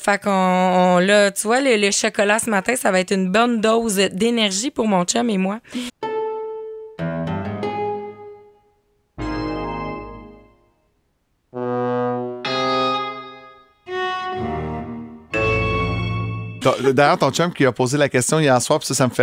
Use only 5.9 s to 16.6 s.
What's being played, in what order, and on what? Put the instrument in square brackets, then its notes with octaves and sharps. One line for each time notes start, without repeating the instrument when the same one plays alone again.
[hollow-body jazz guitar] A4
E2
G2
G#2
G#4
[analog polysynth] G#1 A#2 D#4 G#4 C6 E7
[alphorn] B2
[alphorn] C3 [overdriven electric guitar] G#4
[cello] F#4
D#2 A#2
[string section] A1 F2 C#6 [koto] A2 [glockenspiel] E7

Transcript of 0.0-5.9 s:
Fait qu'on, on- là, tu vois, le, le chocolat ce matin, ça va être une bonne dose d'énergie pour mon chum et moi.